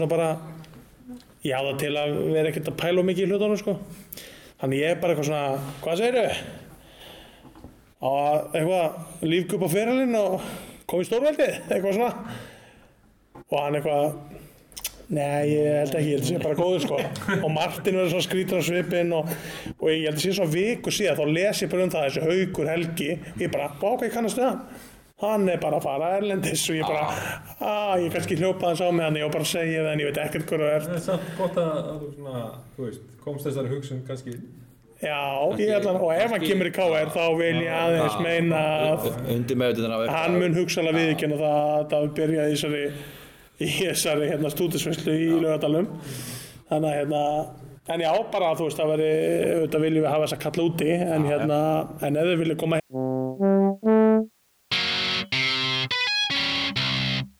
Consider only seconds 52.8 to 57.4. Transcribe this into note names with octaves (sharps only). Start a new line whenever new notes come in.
C3
G3
A3
F#3 A#3
C3
B4
G#5
G3 C#4
C2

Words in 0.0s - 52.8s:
svona bara ég á það til að vera ekkert að pæla mikið í hlutunum sko. Þannig ég er bara eitthvað svona, hvað segirðu? á að eitthvað lífgup á feralinn og kom í stórveldið, eitthvað svona. Og hann eitthvað Nei, ég held ekki, ég held að sé bara góður sko. Og Martin verður svona skrítur á svipinn og, og ég held að sé svona viku síðan þá les ég bara um það þessi haugur helgi og ég bara, ég kannast við hann? Hann er bara að fara erlendis og ég bara, að ég kannski hljópa hans á með hann ég var bara segja það en ég veit ekkert hvað það er það er samt gott að, að þú svona þú veist, komst þessari hugsun kannski Já, ég held að, og ef hann kemur í KR þá vil ég aðeins meina að hann mun hugsalega viðkynna það að það byrjaði í þessari í þessari hérna, stúdisveislu í lögadalum þannig að hérna en já, bara þú veist, það veri auðvitað viljum við hafa þess að kalla úti en hérna, en ef þið viljum koma